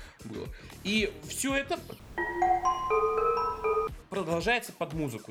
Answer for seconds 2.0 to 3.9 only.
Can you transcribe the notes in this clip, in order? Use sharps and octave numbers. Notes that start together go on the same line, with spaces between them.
F4
F#5
C6
A4
A#4
B5
A4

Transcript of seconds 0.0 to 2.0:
было. И все это